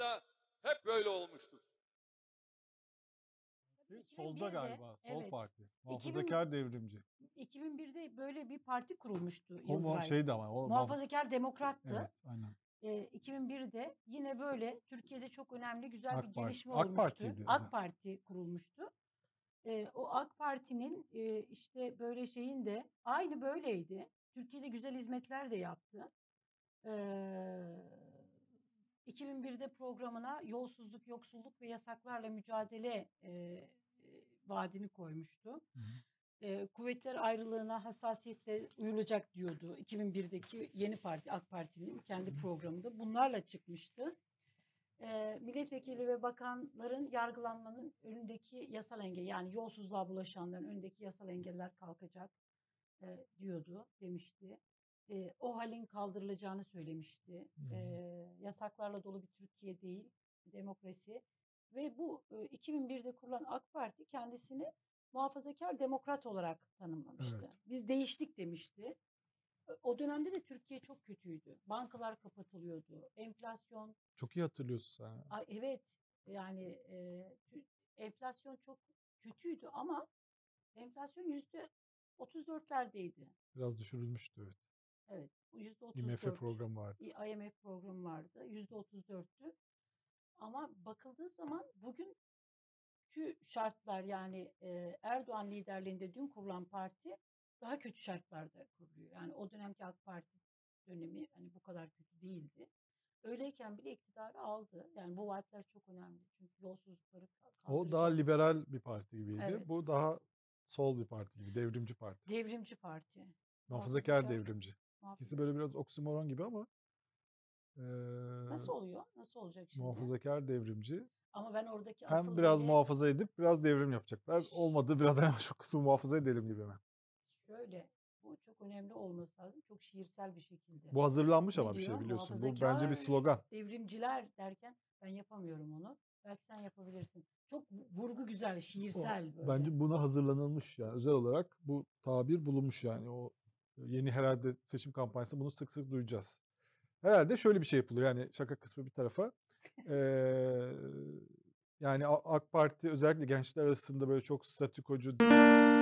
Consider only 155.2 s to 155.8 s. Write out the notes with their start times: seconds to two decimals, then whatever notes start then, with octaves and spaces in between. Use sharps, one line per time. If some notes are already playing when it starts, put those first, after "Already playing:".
Already playing: A#3
155.30 D4